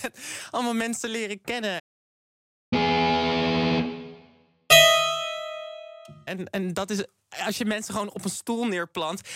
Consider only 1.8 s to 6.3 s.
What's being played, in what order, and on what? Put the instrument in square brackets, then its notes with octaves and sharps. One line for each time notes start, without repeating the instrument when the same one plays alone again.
[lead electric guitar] B3 G#4
[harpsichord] D#5 E5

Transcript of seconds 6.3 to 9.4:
En, en dat is. Als je mensen gewoon op een stoel neerplant.